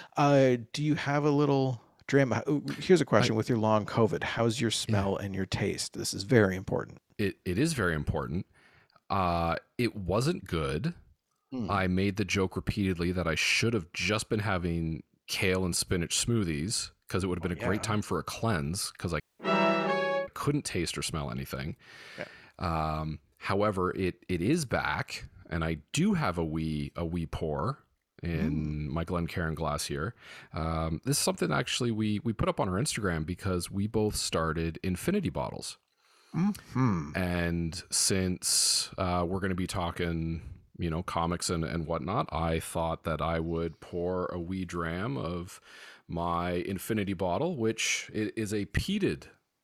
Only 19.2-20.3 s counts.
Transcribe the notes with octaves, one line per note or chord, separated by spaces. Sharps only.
E3 F#3 G3 E5 A#5
C#5 G#5